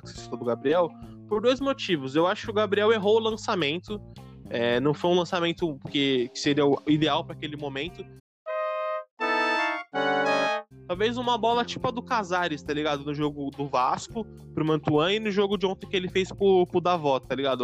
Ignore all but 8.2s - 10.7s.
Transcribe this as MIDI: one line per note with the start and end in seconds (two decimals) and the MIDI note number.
8.47 8.98 72
8.47 8.98 75
9.20 9.55 59
9.20 9.74 63
9.20 9.74 64
9.20 9.55 69
9.20 9.74 81
9.58 9.81 77
9.58 9.81 85
9.94 10.45 50
9.94 10.45 55
9.94 10.45 61
9.94 10.24 78
10.25 10.56 57
10.25 10.56 75
10.25 10.56 80